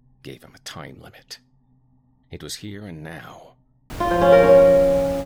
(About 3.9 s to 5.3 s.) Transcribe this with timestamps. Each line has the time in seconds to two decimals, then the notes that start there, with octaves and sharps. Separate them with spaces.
4.00 F4
4.11 F3
4.21 C#4
4.32 A#4
4.43 C#4